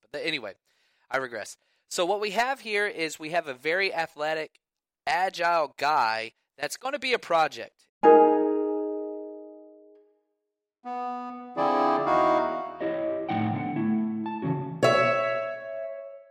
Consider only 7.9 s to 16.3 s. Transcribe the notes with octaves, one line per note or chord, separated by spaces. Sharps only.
D#4 G#4 A#4 G#5
B3
D3 F3 C4 E4 G#4 D5
E2 D#4 E4 F#4 F5
E4 G4 C#5 D#5
A2 F3 D#4 F#5 G5
D3 B3 F5 F#5
A3 E4
A5
C#3 E3 C#4 F#4
C#5 E5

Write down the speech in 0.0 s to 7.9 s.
But the, anyway, I regress. So what we have here is we have a very athletic, agile guy that's going to be a project.